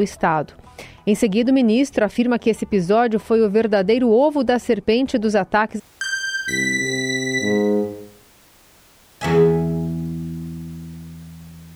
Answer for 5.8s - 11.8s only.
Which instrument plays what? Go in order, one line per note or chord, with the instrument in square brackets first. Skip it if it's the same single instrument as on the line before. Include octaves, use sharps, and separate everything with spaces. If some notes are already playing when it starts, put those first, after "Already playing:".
[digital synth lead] G6
[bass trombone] C2 [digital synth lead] B6
[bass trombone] C3
G#2
[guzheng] E2 E5 G#5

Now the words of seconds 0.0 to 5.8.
Estado. Em seguida, o ministro afirma que esse episódio foi o verdadeiro ovo da serpente dos ataques